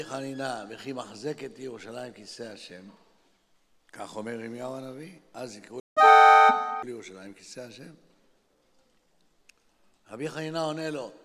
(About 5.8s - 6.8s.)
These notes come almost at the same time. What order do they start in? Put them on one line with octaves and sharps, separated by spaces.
D#5 G5 A4 F#5